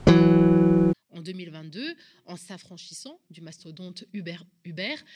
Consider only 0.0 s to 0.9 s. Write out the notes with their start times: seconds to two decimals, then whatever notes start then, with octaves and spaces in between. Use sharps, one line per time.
0.07 E3 F#3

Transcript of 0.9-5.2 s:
en 2022 en s'affranchissant du mastodonte Uber. Uber